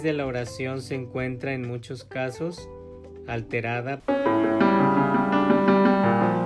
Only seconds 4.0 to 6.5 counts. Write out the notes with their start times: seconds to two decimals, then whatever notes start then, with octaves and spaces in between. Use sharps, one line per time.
4.08 C#4
4.25 A2
4.43 A2
4.60 G3
4.79 C#3
4.97 C#3
5.14 G3
5.32 D4
5.50 G3
5.68 G3
5.85 G3
6.03 A#2
6.21 F3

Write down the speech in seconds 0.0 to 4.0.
de la oración se encuentra en muchos casos alterada